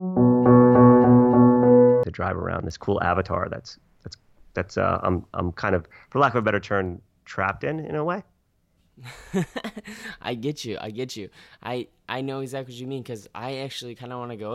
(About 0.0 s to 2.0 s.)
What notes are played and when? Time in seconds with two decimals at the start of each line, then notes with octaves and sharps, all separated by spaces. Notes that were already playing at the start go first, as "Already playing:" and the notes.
Already playing: F#3
0.16 B2
0.46 B2
0.75 B2
1.04 B2
1.33 B2
1.63 B3